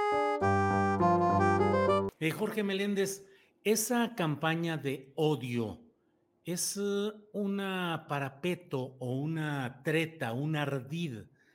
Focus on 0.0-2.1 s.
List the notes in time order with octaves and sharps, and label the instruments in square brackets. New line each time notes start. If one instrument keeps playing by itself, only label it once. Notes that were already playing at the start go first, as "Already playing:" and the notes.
Already playing: [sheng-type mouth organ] G#4
[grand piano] D4
[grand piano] G2 [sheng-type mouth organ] G4
[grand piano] G2
[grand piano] F3 [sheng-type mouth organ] F4
[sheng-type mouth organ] F4
[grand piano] G2
[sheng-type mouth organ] G4
[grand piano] G3 [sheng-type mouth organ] G#4
[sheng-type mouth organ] C5
[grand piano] G3 [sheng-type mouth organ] D5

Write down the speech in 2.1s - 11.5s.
Jorge Meléndez, esa campaña de odio es una parapeto o una treta, un ardid